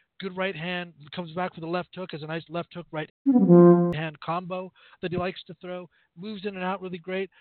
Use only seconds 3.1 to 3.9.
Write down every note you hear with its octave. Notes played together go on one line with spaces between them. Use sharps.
C#4
B3
G3
F3